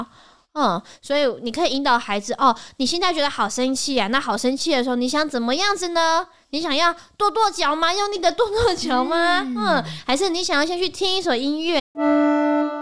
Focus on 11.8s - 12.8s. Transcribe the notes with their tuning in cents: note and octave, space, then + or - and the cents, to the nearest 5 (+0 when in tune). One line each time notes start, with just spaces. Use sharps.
D4 +15 E5 +0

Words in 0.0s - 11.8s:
嗯，所以你可以引导孩子哦，你现在觉得好生气啊，那好生气的时候，你想怎么样子呢？你想要跺跺脚吗？用力的跺跺脚吗？嗯，还是你想要先去听一首音乐？